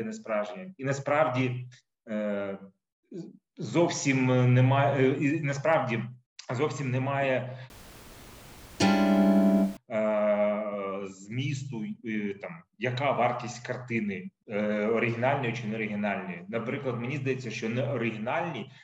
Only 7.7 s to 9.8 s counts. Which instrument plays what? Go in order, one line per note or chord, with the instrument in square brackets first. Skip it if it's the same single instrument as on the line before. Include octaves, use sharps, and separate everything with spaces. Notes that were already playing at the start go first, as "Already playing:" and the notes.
[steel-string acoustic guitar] G3 G#3 C#4 D4 E4 F4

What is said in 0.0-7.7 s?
не справжня, і насправді е, зовсім немає і насправді зовсім немає